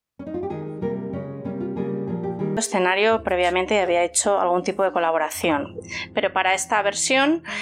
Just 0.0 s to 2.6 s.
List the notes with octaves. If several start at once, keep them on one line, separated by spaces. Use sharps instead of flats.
C#4
D#4
F4
G4
D#3 G#3 G#4
C3 G3 A#3 A#4
C#3 G#3 C#4
C3 G3 A#3 C#4
F4
C#3 G3 A#3 G#4
A#2 F3 A#3 G#4
G4
D#3 G3 A#3 G#4